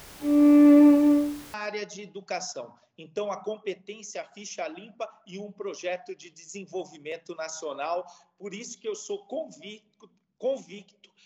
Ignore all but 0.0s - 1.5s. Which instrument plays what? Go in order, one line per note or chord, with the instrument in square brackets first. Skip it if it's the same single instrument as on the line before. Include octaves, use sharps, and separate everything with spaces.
[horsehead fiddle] D4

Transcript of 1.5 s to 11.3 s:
área de educação. Então, a competência, a ficha limpa e um projeto de desenvolvimento nacional. Por isso que eu sou convicto, convicto